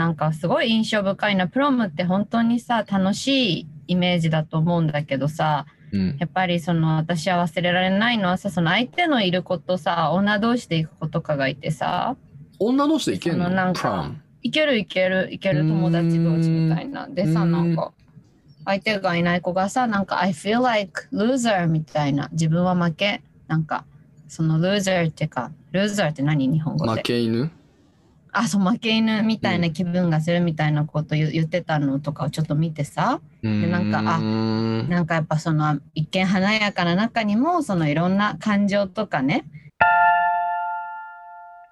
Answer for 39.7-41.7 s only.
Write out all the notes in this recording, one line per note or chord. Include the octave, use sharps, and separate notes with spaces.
F5 A5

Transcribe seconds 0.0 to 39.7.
なんか、すごい印象深いな。プロムって本当にさ、楽しいイメージだと思うんだけどさ、うん。やっぱりその私は忘れられないのはさ、その相手のいる子とさ、女同士で行く子とかがいてさ、女同士でいけんそのなのんか。いけるいけるいける友達同士みたいな。でさ、うんなんか、相手がいない子がさ、なんか、I feel like loser みたいな。自分は負け。なんか、その loser ってか、loser って何？日本語負で。け犬？あ、そう、負け犬みたいな気分がするみたいなこと言言ってたのとかをちょっと見てさ、なんかあなんかやっぱその一見華やかな中にも、そのいろんな感情とかね、